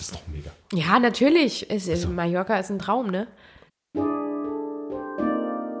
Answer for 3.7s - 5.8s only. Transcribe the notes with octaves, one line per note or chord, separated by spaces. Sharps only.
D4 E4 G#4 D5
A4
G4 C5
A#3 C4 D#4 F4 D5